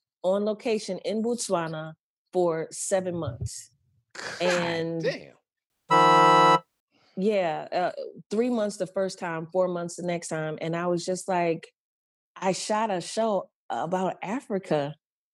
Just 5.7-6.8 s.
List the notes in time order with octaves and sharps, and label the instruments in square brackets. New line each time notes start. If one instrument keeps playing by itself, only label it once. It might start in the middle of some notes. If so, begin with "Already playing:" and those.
[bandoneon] D#3 F3 B5 E6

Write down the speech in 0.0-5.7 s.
on location in Botswana for seven months. And Damn.